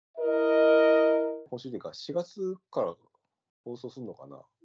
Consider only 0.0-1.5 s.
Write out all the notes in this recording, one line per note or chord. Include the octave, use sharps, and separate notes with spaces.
E4 A#4 D#5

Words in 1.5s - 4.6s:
今週というか、4月から 放送するのかな？